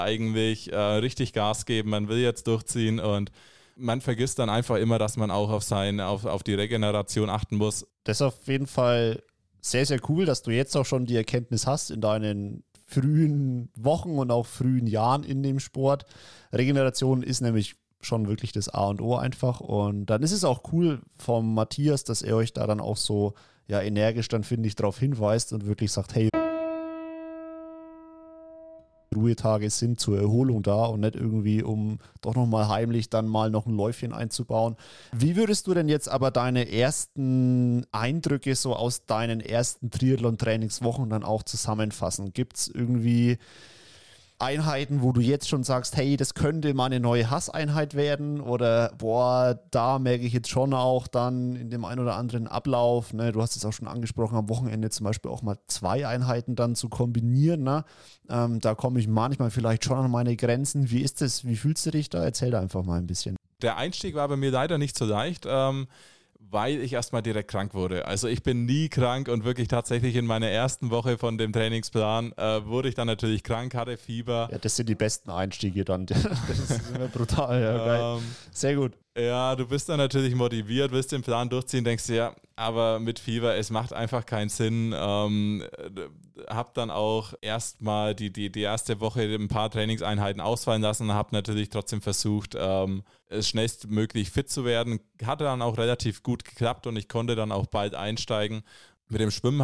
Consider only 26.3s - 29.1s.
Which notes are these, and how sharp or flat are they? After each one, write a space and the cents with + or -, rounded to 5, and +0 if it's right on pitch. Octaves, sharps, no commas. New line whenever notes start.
E4 -35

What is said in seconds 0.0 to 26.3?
eigentlich äh, richtig Gas geben, man will jetzt durchziehen und man vergisst dann einfach immer, dass man auch auf sein, auf, auf die Regeneration achten muss. Das ist auf jeden Fall sehr, sehr cool, dass du jetzt auch schon die Erkenntnis hast in deinen frühen Wochen und auch frühen Jahren in dem Sport. Regeneration ist nämlich schon wirklich das A und O einfach. Und dann ist es auch cool vom Matthias, dass er euch da dann auch so ja energisch dann finde ich darauf hinweist und wirklich sagt, hey,